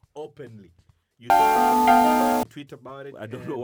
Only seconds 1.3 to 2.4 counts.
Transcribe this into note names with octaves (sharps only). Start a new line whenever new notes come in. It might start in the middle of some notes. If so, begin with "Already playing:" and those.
Already playing: D4 F#4 F5 G5
A3
B3
B3
B3 F5 G5
D#4
C#5